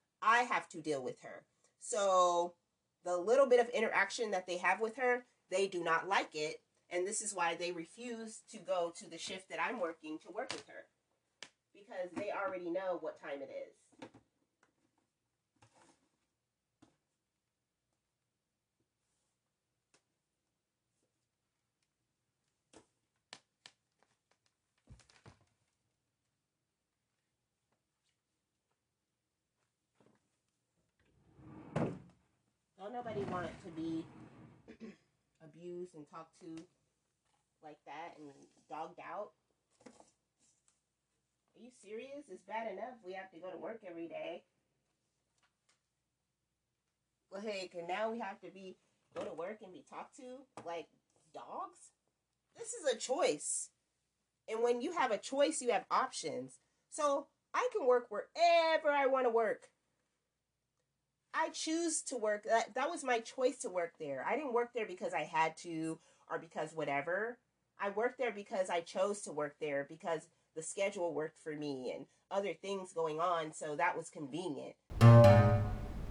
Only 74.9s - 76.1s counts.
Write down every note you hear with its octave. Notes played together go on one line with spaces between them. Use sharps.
A#2
G#2